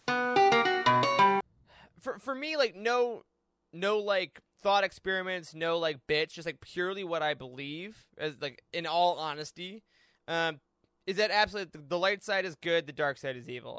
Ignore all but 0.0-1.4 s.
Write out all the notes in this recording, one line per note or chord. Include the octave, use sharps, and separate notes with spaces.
B3
G4
A#3
F#4
B2
C#5
G3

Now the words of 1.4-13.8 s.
for for me, like no, no like thought experiments, no like bits, just like purely what I believe, as like in all honesty, um, is that absolutely the, light side is good, the dark side is evil.